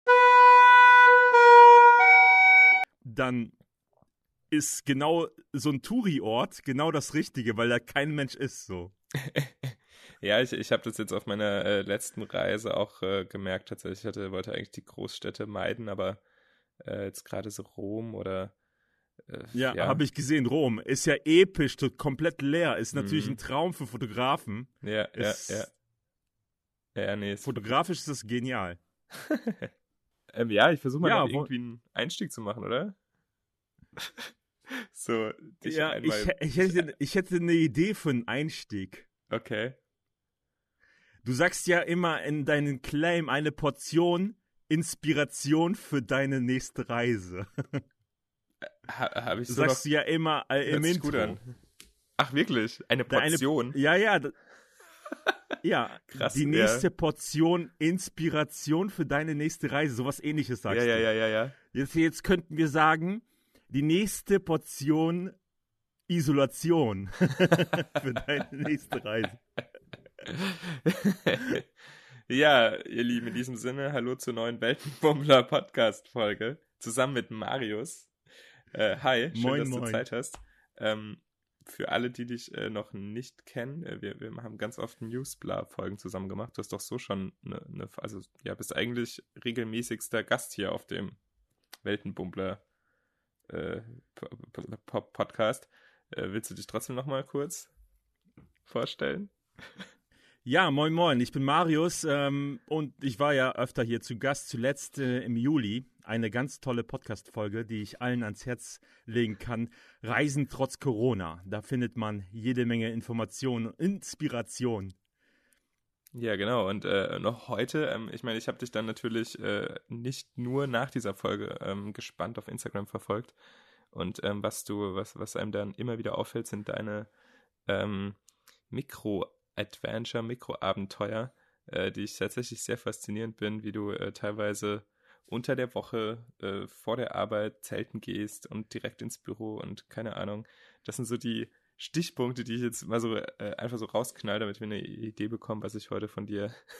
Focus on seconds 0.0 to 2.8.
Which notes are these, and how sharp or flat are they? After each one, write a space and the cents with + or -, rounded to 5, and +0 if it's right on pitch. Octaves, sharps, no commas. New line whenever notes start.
B4 +0
A#4 +40
F#5 +35